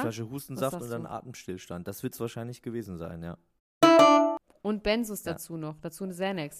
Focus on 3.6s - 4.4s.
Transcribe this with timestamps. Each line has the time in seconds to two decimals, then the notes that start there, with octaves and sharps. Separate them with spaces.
3.83 E4
3.99 D4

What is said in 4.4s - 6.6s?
Und Benzos Ja. dazu noch. Dazu eine Xanax.